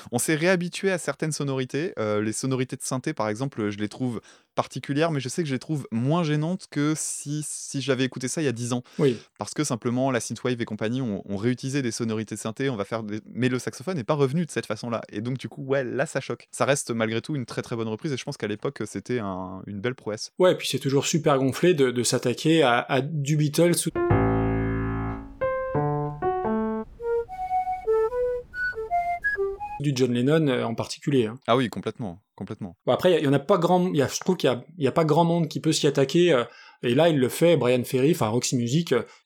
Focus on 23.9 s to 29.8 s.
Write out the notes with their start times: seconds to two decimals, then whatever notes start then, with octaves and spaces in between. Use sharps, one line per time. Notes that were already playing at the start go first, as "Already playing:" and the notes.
23.95 F4
24.10 A1
25.41 C5
25.75 D3
26.22 F#4
26.44 A3
26.99 A#4
27.29 F#5
27.87 A4
28.09 B4
28.53 F#6
28.74 A4
28.90 F5
29.23 G#6
29.37 G4
29.58 G#5